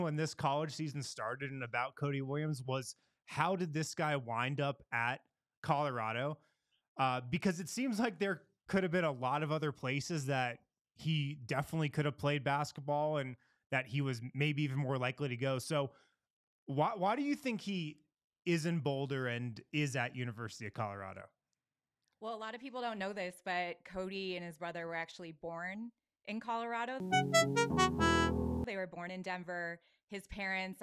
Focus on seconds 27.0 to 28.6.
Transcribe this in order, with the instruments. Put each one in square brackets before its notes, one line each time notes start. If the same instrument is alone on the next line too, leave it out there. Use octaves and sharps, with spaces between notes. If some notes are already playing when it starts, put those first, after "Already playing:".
Already playing: [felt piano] F#3
[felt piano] C#3 [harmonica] F#5
[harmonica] E5
[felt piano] C#3
[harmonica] A#4
[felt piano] E2
[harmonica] F#4
[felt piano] E1 [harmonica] E4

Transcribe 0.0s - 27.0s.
when this college season started and about Cody Williams was how did this guy wind up at Colorado? Uh, because it seems like there could have been a lot of other places that he definitely could have played basketball and that he was maybe even more likely to go. So why why do you think he is in Boulder and is at University of Colorado? Well, a lot of people don't know this, but Cody and his brother were actually born in Colorado.